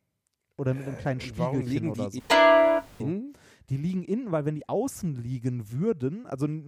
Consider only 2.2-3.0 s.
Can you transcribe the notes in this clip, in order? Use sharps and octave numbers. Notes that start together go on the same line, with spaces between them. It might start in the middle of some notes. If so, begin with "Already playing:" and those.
D4 E4 A#4 B4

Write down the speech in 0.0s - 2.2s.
Oder mit einem kleinen Spiegelchen oder so.